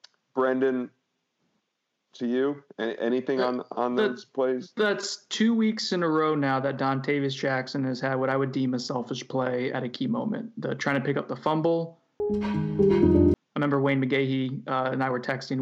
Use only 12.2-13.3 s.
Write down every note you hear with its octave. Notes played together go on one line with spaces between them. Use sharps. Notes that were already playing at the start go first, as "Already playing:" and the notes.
Already playing: G#4
G#3
D#3
G3 G4
F4
F2 D#4
D4